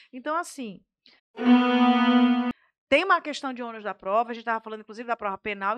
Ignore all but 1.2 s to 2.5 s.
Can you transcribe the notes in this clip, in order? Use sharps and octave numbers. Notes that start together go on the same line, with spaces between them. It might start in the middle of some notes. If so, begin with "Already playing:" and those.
A#3 B3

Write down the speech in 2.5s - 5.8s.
tem uma questão de ônus da prova, a gente estava falando, inclusive, da prova penal,